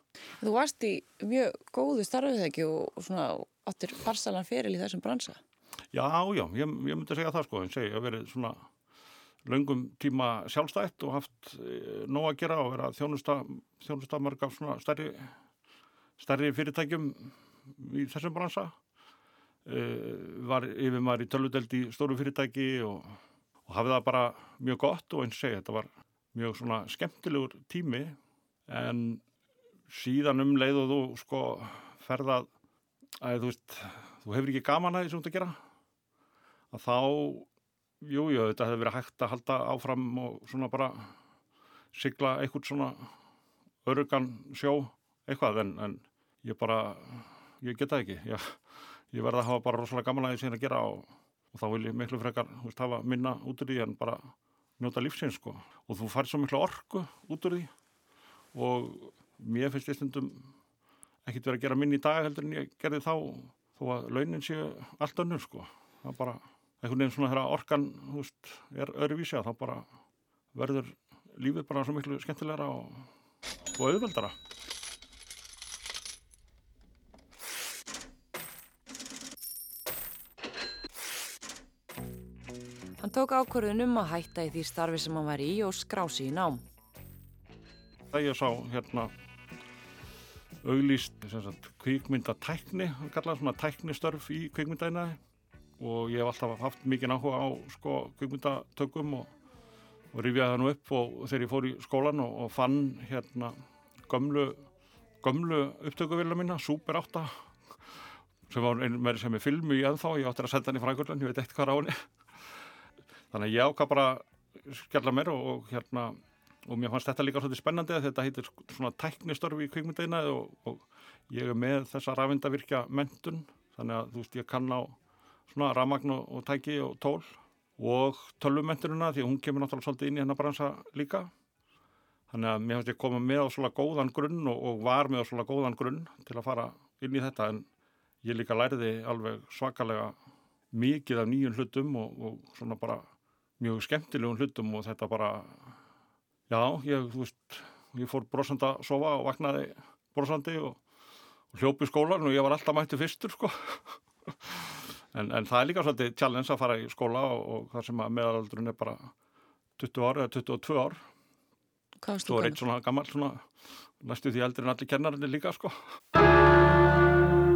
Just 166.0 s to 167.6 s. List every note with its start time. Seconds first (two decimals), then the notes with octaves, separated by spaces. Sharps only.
166.15 D2 D3 F3 D4 E4 G#4